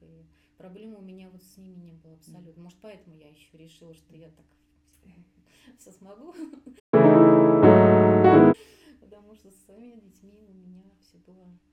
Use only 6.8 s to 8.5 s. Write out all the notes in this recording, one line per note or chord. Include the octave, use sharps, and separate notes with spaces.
C#3 E3 A3 E4
D#4
E4
G#2 F#3 A3 D#4
F#4
D#3 G#3 B3 E4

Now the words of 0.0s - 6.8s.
И проблемы у меня вот с ними не было абсолютно. Может, поэтому я еще решила, что я так все смогу,